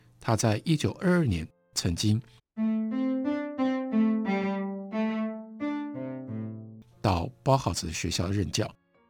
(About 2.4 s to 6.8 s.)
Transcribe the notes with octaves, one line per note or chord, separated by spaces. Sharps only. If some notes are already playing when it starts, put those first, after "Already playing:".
A3
C4
D4
C4
A3
G3
A3
D4
C3
A2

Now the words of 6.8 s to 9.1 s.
到包豪斯学校任教。